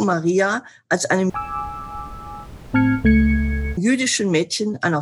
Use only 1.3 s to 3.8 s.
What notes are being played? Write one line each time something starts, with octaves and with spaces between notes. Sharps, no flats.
G#5 D6 E6
A2 C4 A5 F6 G#6 C#7
C#2 A3 G#6 C#7